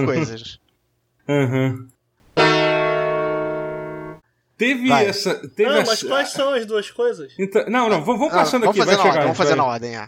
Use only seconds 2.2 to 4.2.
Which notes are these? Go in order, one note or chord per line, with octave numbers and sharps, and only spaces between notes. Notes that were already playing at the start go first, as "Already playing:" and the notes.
D#3 A3 F#4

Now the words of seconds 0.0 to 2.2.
Uhum. coisas. Aham.